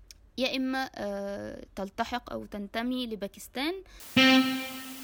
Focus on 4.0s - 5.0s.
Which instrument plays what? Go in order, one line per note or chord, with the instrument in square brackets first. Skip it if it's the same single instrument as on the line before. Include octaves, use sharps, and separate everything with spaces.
[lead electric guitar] C4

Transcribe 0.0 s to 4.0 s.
يا إما آه، تلتحق أو تنتمي لباكستان